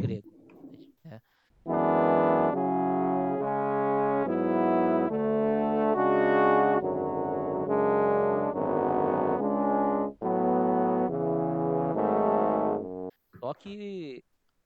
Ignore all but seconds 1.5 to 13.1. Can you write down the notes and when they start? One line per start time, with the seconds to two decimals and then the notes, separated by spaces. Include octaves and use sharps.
1.67 F#2 E3 G#3 B3 D4
2.53 C#3 F#3 C#4 E4 G#4
3.38 C#3 G#3 C#4
4.24 G#2 F#3 B3 E4
5.09 D2 D3 A3
5.94 C#3 G#3 D4 F#4
6.80 G#1 F#2 D3 F#3
7.66 F#2 C#3 G#3 D4
8.52 G#1 F#2 D3 F#3 B3
9.37 C#2 C#3 G#3 D4
10.23 A2 F#3 B3
11.08 E2 C#3 E3
11.94 G#1 G#2 F#3 A3
12.79 F#2